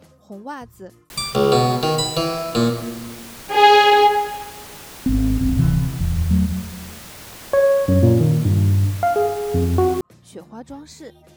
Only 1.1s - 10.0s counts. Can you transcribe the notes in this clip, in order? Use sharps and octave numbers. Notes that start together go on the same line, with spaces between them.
D6
C#2
B2
D#3
B5
E3
A#2
G#4
G#1 C4
E1 A#1 C4
D1 C3 E3
D1 E2
E2 F#3 A3
C#5
F#2
A#2
D#3
G2
F5
G#4
F2
F#4